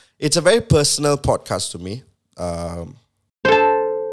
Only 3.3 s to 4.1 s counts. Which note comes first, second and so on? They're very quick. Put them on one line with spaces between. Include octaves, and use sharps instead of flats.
C5 A4 A5